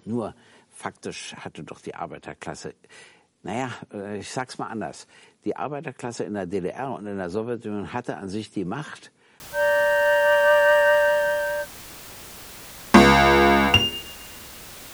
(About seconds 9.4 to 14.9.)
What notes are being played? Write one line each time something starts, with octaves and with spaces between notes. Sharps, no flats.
D5 A#5 G6
C#2
F7